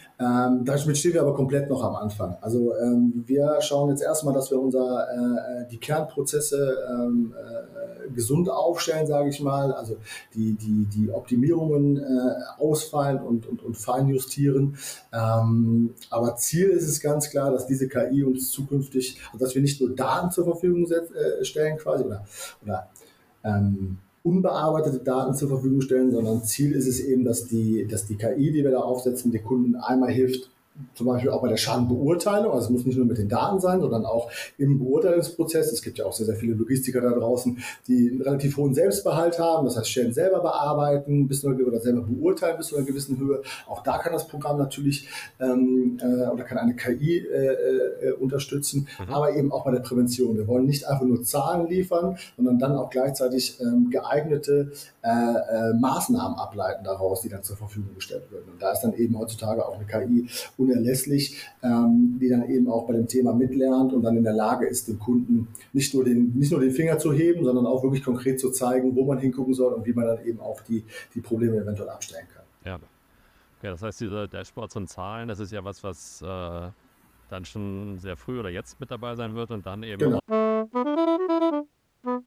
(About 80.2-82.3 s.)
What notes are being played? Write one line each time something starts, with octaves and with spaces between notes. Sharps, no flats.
A3
B3
D4
E4
E4
F#4
E4
E4
D4
B3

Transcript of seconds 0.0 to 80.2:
Ähm, damit stehen wir aber komplett noch am Anfang. Also ähm, wir schauen jetzt erstmal, dass wir unser äh, die Kernprozesse ähm, äh, gesund aufstellen, sage ich mal, also die, die, die Optimierungen äh, ausfallen und, und, und feinjustieren. Ähm, aber Ziel ist es ganz klar, dass diese KI uns zukünftig, also dass wir nicht nur Daten zur Verfügung äh, stellen quasi oder, oder ähm, unbearbeitete Daten zur Verfügung stellen, sondern Ziel ist es eben, dass die, dass die KI, die wir da aufsetzen, den Kunden einmal hilft, zum Beispiel auch bei der Schadenbeurteilung, also es muss nicht nur mit den Daten sein, sondern auch im Beurteilungsprozess. Es gibt ja auch sehr, sehr viele Logistiker da draußen, die einen relativ hohen Selbstbehalt haben, das heißt Stellen selber bearbeiten bis zu einer, oder selber beurteilen bis zu einer gewissen Höhe. Auch da kann das Programm natürlich ähm, äh, oder kann eine KI äh, äh, unterstützen, mhm. aber eben auch bei der Prävention. Wir wollen nicht einfach nur Zahlen liefern, sondern dann auch gleichzeitig ähm, geeignete äh, äh, Maßnahmen ableiten daraus, die dann zur Verfügung gestellt werden. Und da ist dann eben heutzutage auch eine KI unerlässlich, ähm, die dann eben auch bei dem Thema mitlernt und dann in der Lage ist, dem Kunden nicht nur den, nicht nur den Finger zu heben, sondern auch wirklich konkret zu zeigen, wo man hingucken soll und wie man dann eben auch die, die Probleme eventuell abstellen kann. Ja. ja, das heißt, diese Dashboards und Zahlen, das ist ja was, was äh, dann schon sehr früh oder jetzt mit dabei sein wird und dann eben genau.